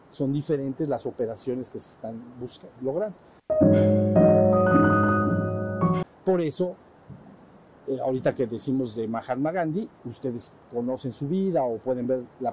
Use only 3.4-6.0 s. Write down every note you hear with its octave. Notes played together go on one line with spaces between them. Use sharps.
D#5
G#2 F#3 C#5
G#2 F#3 D#5
C#5
D#6
F#6
G#2 F#3 D#6
F#6
D#6
F#6
D#6
G#2 F#3
F#3 C#6